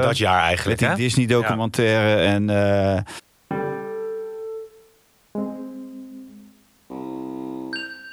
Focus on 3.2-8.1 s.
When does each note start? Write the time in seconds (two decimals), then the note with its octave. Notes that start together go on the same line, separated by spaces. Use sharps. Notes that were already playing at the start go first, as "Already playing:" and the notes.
3.51 G3 A4
5.35 G#3 C4
6.90 C2
7.73 G6 F7